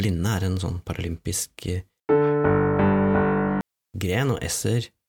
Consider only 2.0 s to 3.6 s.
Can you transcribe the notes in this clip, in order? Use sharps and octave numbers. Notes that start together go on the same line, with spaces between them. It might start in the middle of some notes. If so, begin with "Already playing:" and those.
D3 A4
G1
G2
G1